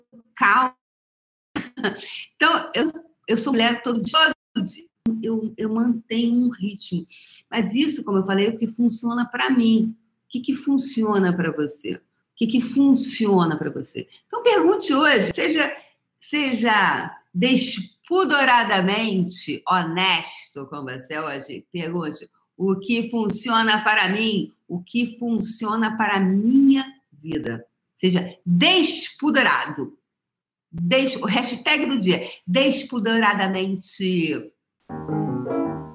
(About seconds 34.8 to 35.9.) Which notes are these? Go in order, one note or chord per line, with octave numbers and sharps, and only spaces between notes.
D#2
D#3 G#3
B2
A#3 C#4 E4
D#2